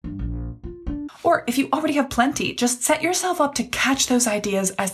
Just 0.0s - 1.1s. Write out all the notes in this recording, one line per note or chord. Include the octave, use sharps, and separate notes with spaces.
G2
A#1
F4
D4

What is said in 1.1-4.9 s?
Or if you already have plenty, just set yourself up to catch those ideas as